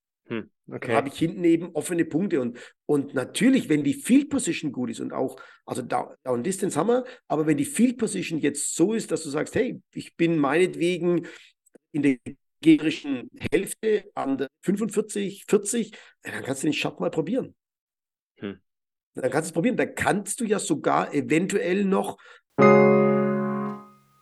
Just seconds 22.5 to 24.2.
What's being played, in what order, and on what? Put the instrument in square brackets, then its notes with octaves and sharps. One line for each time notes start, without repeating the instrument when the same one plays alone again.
[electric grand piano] C#3 G#3 F#4 C#5 D#6 C7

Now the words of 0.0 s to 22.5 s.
Hm, okay. Dann habe ich hinten eben offene Punkte. Und, und natürlich, wenn die Field Position gut ist und auch, also Down, down Distance haben wir, aber wenn die Field Position jetzt so ist, dass du sagst, hey, ich bin meinetwegen in der gegnerischen Hälfte an der 45, 40, dann kannst du den Shot mal probieren. Hm. Dann kannst du es probieren. Da kannst du ja sogar eventuell noch,